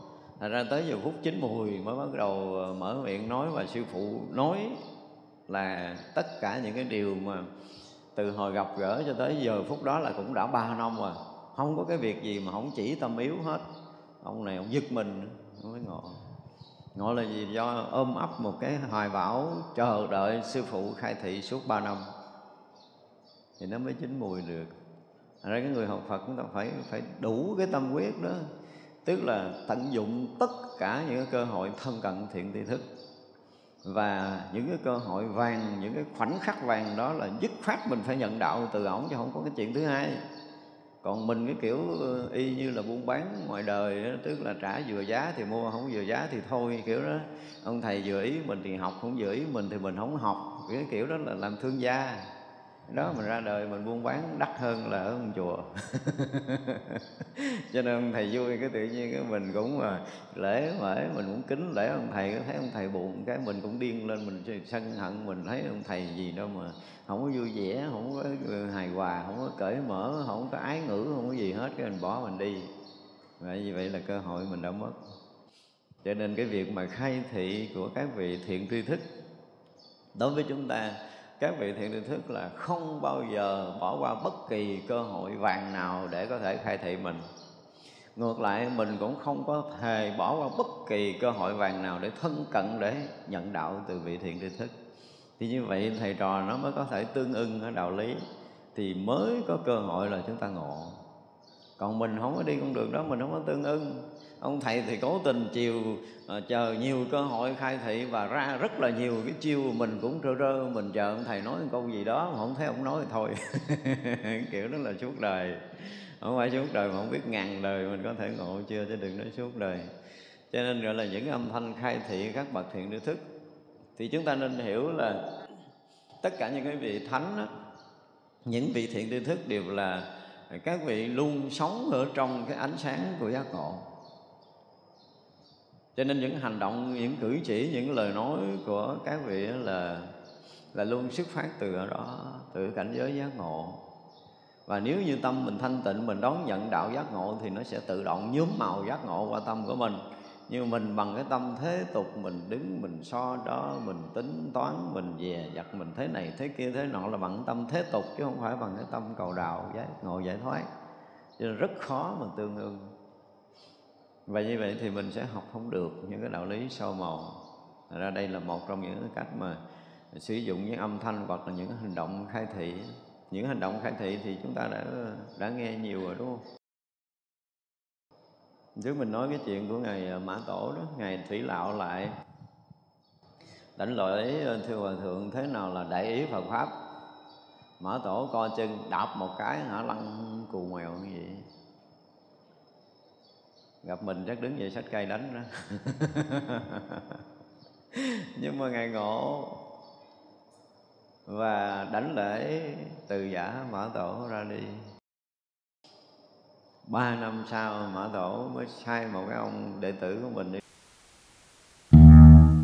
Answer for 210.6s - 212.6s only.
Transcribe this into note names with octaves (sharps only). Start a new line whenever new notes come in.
D#2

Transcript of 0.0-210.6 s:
Thành ra tới giờ phút chín mùi mới bắt đầu ờ, mở miệng nói và sư phụ nói là tất cả những cái điều mà từ hồi gặp gỡ cho tới giờ phút đó là cũng đã ba năm rồi. Không có cái việc gì mà không chỉ tâm yếu hết. Ông này ông giật mình mới ngộ ngộ là gì? Do ôm ấp một cái hoài bão chờ đợi sư phụ khai thị suốt ba năm. Thì nó mới chín mùi được. Thành ra cái người học Phật chúng ta phải phải đủ cái tâm quyết đó. Tức là tận dụng tất cả những cái cơ hội thân cận thiện tri thức. Và những cái cơ hội vàng, những cái khoảnh khắc vàng đó là dứt khoát mình phải nhận đạo từ ổng chứ không có cái chuyện thứ hai còn mình cái kiểu ờ, y như là buôn bán ngoài đời đó, tức là trả vừa giá thì mua không vừa giá thì thôi kiểu đó. Ông thầy vừa ý mình thì học không vừa ý mình thì mình không học. Cái kiểu đó là làm thương gia đó, mình ra đời mình buôn bán đắt hơn là ở một chùa. Cho nên thầy vui, cái tự nhiên cái mình cũng mà lễ mễ mình cũng kính lễ ông thầy, thấy ông thầy buồn cái mình cũng điên lên, mình sân hận, mình thấy ông thầy gì đâu mà không có vui vẻ, không có hài hòa, không có cởi mở, không có ái ngữ, không có gì hết, cái mình bỏ mình đi. Vậy như vậy là cơ hội mình đã mất. Cho nên cái việc mà khai thị của các vị thiện tri thức đối với chúng ta các vị thiện định thức là không bao giờ bỏ qua bất kỳ cơ hội vàng nào để có thể khai thị mình. Ngược lại, mình cũng không có hề bỏ qua bất kỳ cơ hội vàng nào để thân cận, để nhận đạo từ vị thiện định thức. Thì như vậy, thầy trò nó mới có thể tương ưng ở đạo lý, thì mới có cơ hội là chúng ta ngộ còn mình không có đi con đường đó mình không có tương ưng. Ông thầy thì cố tình chiều uh, chờ nhiều cơ hội khai thị và ra rất là nhiều cái chiêu mình cũng rơ rơ. Mình chờ ông thầy nói một câu gì đó mà không thấy ông nói thì thôi. Kiểu đó là suốt đời. Không phải suốt đời mà không biết ngàn đời mình có thể ngộ chưa chứ đừng nói suốt đời. Cho nên gọi là những âm thanh khai thị các bậc thiện tri thức. Thì chúng ta nên hiểu là tất cả những cái vị thánh đó, những vị thiện tri thức đều là các vị luôn sống ở trong cái ánh sáng của giác ngộ. Cho nên những hành động, những cử chỉ, những lời nói của các vị là là luôn xuất phát từ ở đó, từ cảnh giới giác ngộ. Và nếu như tâm mình thanh tịnh, mình đón nhận đạo giác ngộ thì nó sẽ tự động nhuốm màu giác ngộ qua tâm của mình nhưng mình bằng cái tâm thế tục, mình đứng, mình so đó, mình tính toán, mình dè dặt, mình thế này, thế kia, thế nọ là bằng cái tâm thế tục, chứ không phải bằng cái tâm cầu đạo, giải, ngộ giải thoát. Cho nên rất khó mà tương ương và như vậy thì mình sẽ học không được những cái đạo lý sâu màu ra đây là một trong những cái cách mà sử dụng những âm thanh hoặc là những hành động khai thị. Những hành động khai thị thì chúng ta đã đã nghe nhiều rồi, đúng không? Trước mình nói cái chuyện của ngài à, mã tổ đó, ngài thủy lạo lại đánh lỗi à, thưa hòa thượng, thế nào là đại ý phật pháp? Mã tổ co chân, đạp một cái hả, lăn cù mèo như vậy. Gặp mình chắc đứng dậy sách cây đánh đó. Nhưng mà ngài ngộ và đánh lễ từ giả mã tổ ra đi ba năm sau, mã tổ mới sai một cái ông đệ tử của mình đi